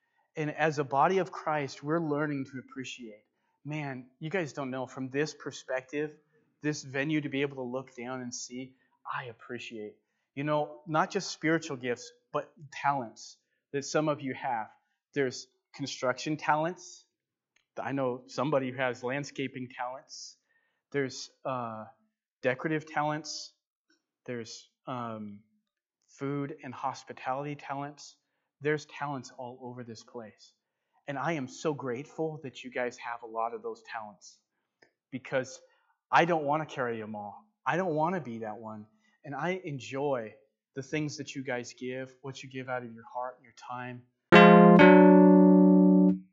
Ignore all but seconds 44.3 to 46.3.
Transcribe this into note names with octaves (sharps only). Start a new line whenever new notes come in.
F3 G#3 F4
F#3 D4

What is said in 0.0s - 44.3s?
And as a body of Christ, we're learning to appreciate. Man, you guys don't know from this perspective, this venue to be able to look down and see, I appreciate. You know, not just spiritual gifts, but talents that some of you have. There's construction talents. I know somebody who has landscaping talents. There's uh, decorative talents. There's um, food and hospitality talents. There's talents all over this place. And I am so grateful that you guys have a lot of those talents because I don't want to carry them all. I don't want to be that one. And I enjoy the things that you guys give, what you give out of your heart and your time.